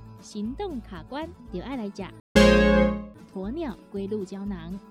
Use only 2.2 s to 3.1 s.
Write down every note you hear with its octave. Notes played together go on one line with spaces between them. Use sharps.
A#1 G#3 C5 C#5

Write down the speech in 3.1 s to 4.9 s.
鸵鸟龟鹿胶囊。